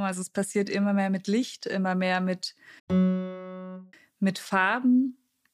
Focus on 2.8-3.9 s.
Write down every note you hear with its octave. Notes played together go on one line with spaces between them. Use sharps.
F#3